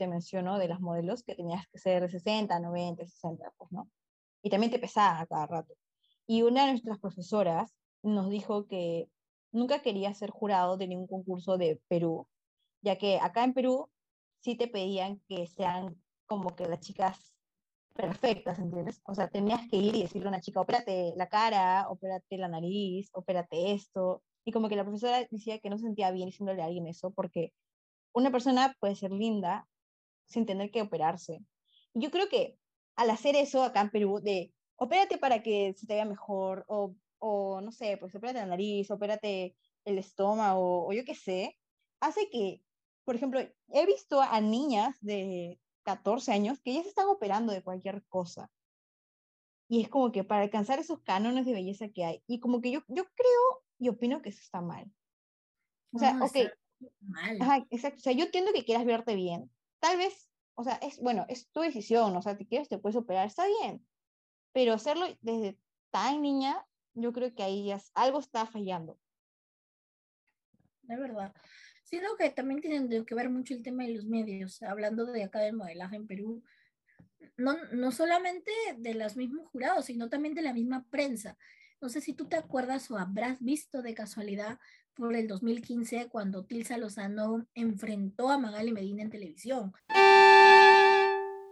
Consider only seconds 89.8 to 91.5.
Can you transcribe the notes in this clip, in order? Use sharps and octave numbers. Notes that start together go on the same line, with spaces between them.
G4 A5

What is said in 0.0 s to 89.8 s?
te menciono de las modelos, que tenías que ser de 60, 90, 60, pues, ¿no? Y también te pesaban a cada rato. Y una de nuestras profesoras nos dijo que nunca quería ser jurado de ningún concurso de Perú, ya que acá en Perú sí te pedían que sean como que las chicas perfectas, ¿entiendes? O sea, tenías que ir y decirle a una chica, opérate la cara, opérate la nariz, opérate esto. Y como que la profesora decía que no se sentía bien diciéndole a alguien eso, porque una persona puede ser linda sin tener que operarse. Y yo creo que al hacer eso acá en Perú, de opérate para que se te vea mejor, o, o no sé, pues opérate la nariz, opérate el estómago, o yo qué sé, hace que por ejemplo, he visto a niñas de 14 años que ya se están operando de cualquier cosa. Y es como que para alcanzar esos cánones de belleza que hay. Y como que yo, yo creo y opino que eso está mal. O sea, ok. Mal. Ajá, exacto. O sea, yo entiendo que quieras verte bien. Tal vez, o sea, es, bueno, es tu decisión. O sea, si quieres te puedes operar, está bien. Pero hacerlo desde tan niña, yo creo que ahí ya algo está fallando. De verdad. Siento que también tienen que ver mucho el tema de los medios. Hablando de acá del modelaje en Perú, no, no solamente de los mismos jurados, sino también de la misma prensa. No sé si tú te acuerdas o habrás visto de casualidad por el 2015 cuando Tilsa Lozano enfrentó a Magali Medina en televisión.